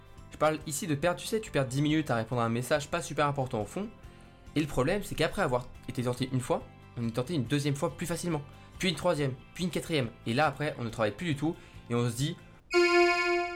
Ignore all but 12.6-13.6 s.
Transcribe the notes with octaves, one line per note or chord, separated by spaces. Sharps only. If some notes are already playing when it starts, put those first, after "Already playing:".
F4 F6 C#7 D#7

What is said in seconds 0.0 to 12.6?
Parle ici de perdre, tu sais, tu perds 10 minutes à répondre à un message pas super important au fond. Et le problème c'est qu'après avoir été tenté une fois, on est tenté une deuxième fois plus facilement, puis une troisième, puis une quatrième, et là après on ne travaille plus du tout, et on se dit,